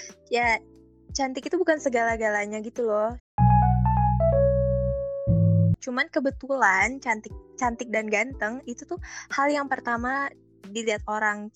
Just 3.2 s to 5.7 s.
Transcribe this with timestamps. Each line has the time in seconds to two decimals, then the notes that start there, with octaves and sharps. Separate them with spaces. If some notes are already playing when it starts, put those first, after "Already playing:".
3.38 B1 B2 F#3 G#5
3.50 G#5
3.62 F#5
3.85 A5
3.97 G#5
4.20 E5
4.33 C#5
5.27 A1 G#2 E3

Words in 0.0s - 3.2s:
Ya cantik itu bukan segala-galanya gitu loh.